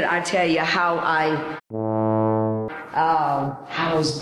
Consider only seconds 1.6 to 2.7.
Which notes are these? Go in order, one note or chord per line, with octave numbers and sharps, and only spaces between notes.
A2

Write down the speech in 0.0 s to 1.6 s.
I tell you how I,